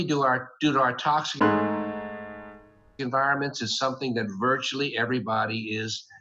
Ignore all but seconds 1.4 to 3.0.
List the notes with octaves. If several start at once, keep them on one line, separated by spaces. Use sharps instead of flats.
G#2 A3 D#4 G#4 C6 F#6